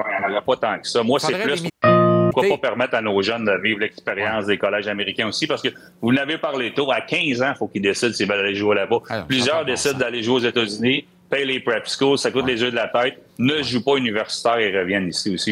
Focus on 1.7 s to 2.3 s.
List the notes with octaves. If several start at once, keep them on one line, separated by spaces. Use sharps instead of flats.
A#2 F3 D#5